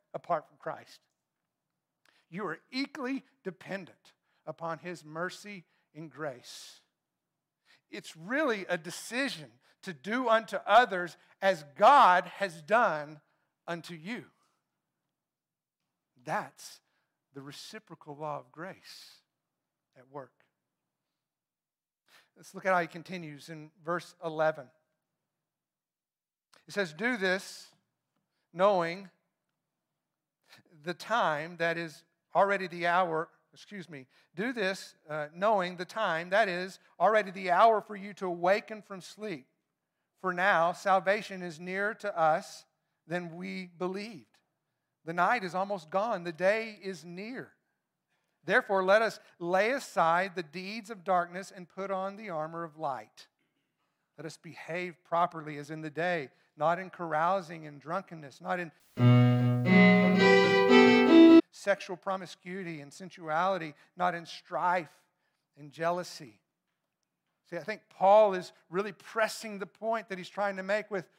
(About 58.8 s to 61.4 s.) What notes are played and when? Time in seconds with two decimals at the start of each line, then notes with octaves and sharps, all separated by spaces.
58.98 B2
59.66 F#3 G#3
60.17 G4 B4
60.68 B3 G4 A4
61.06 C#4 E4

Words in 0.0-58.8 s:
apart from Christ. You are equally dependent upon His mercy and grace. It's really a decision to do unto others as God has done unto you. That's the reciprocal law of grace at work. Let's look at how he continues in verse 11. It says, Do this knowing the time that is already the hour, excuse me, do this uh, knowing the time that is already the hour for you to awaken from sleep. For now, salvation is nearer to us than we believed. The night is almost gone, the day is near. Therefore, let us lay aside the deeds of darkness and put on the armor of light. Let us behave properly as in the day, not in carousing and drunkenness, not in